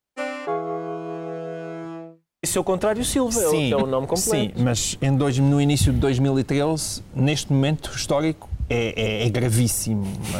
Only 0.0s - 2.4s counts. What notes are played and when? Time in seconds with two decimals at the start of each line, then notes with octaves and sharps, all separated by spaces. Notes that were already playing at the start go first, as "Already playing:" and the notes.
0.17 C4 D4
0.47 E3 G#4 F5 C#6